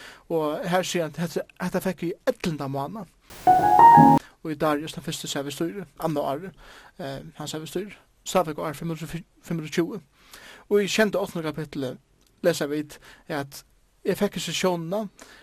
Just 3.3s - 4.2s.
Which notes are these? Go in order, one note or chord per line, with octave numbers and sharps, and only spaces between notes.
F#5
F#5
G#5
A#5
D#3 A#3 C#4 G#5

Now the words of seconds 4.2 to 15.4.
Og i Darius den første servistyr, Anna år, eh, han servistyr, satte fikk år 520. Og i kjenta åttende kapittel leser vi at jeg fikk i sesjonene,